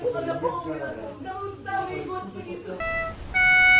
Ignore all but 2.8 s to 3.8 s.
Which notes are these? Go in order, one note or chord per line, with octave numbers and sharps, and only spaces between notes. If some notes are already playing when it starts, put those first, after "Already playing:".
Already playing: E5
F#5